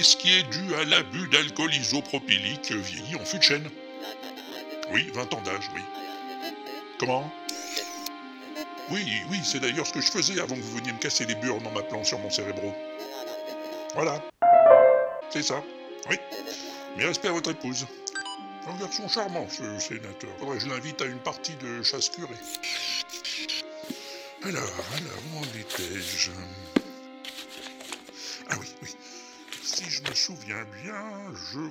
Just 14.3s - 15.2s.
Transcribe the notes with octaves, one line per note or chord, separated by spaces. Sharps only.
F5
E5
D5
C5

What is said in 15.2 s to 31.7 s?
c'est ça. Oui. Mes respects à votre épouse. Un garçon charmant, ce sénateur. Faudrait que je l'invite à une partie de chasse curée. Alors, alors, où en étais-je? Ah oui, oui. Si je me souviens bien, je